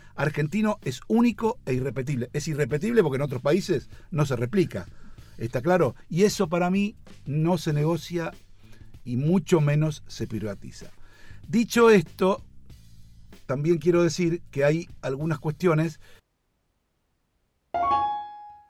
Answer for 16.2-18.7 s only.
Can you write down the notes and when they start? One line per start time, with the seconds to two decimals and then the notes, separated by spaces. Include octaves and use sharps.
17.74 F5
17.83 C#6
17.91 G#5